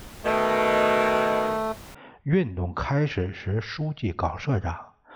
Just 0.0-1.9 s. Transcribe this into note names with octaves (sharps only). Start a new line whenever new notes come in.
B2 D#3 A3